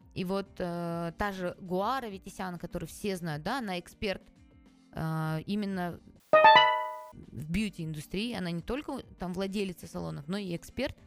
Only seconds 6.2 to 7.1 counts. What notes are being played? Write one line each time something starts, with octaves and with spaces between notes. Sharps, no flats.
D#5
A5
B5